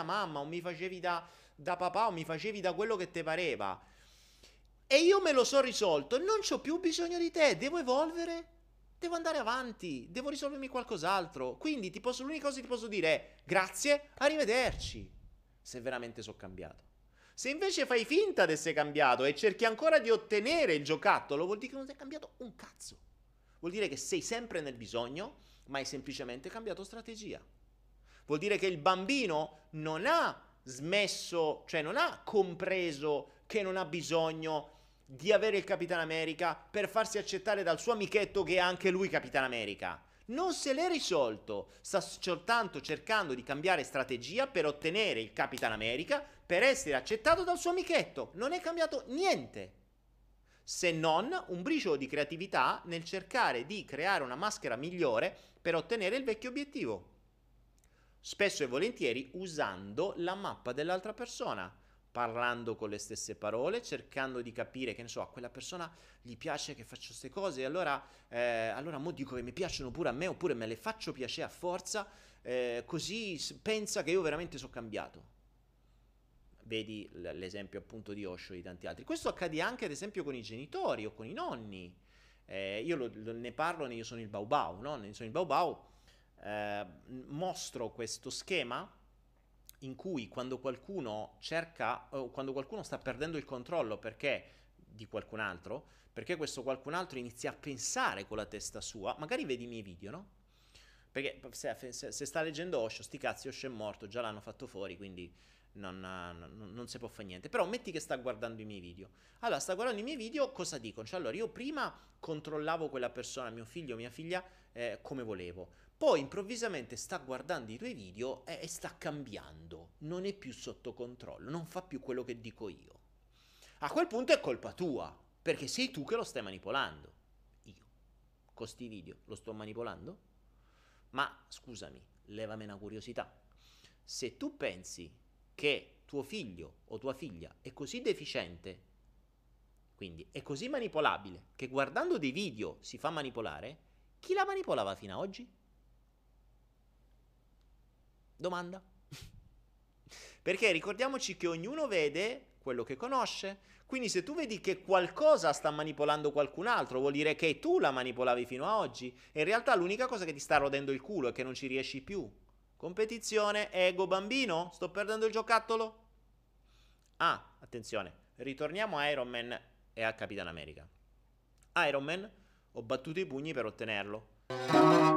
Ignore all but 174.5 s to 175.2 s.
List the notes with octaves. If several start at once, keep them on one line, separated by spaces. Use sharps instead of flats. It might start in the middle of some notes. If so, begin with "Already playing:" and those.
Already playing: B2
D#3
C#3 D#4 F#4
D#3
E3
D#3